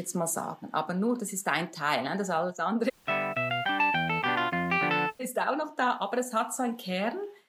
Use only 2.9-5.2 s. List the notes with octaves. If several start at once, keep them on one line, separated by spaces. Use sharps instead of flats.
D3 G3 B3 E5
B2 E5
F5
G3 D4 G5
A5
E2 G5
A4
B2 B3 D4 G4
F4
F2 F4
G4
D3 F3 B3 D4
A4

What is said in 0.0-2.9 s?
jetzt mal sagen. Aber nur, das ist ein Teil, ne? das alles andere